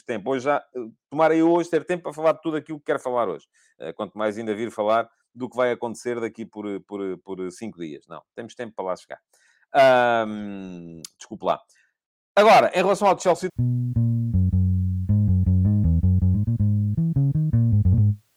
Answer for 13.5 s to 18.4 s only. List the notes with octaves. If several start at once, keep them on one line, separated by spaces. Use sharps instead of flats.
B2
A#2
F#2
F#2
G#2
F#2
F#2
G#2
E2
F#2
F#2
G#2
A#2
G#2
E3
C#3
D#3
A#2
G#2
F#2
A#2
G#2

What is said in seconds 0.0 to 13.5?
tempo. Hoje já, eh, tomara eu hoje ter tempo para falar de tudo aquilo que quero falar hoje. Uh, quanto mais ainda vir falar do que vai acontecer daqui por, por, por cinco dias. Não, temos tempo para lá chegar. Um, desculpe lá. Agora, em relação ao Chelsea